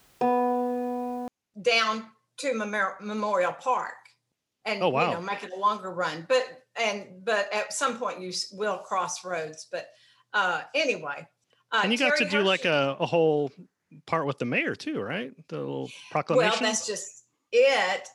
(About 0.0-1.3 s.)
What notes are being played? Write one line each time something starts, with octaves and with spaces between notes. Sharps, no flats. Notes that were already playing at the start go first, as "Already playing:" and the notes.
B3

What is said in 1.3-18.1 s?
down to Memorial Park, and oh, wow. you know make it a longer run. But and but at some point you will cross roads. But uh, anyway, uh, and you got Terry to do Hershey, like a, a whole part with the mayor too, right? The little proclamation. Well, that's just it.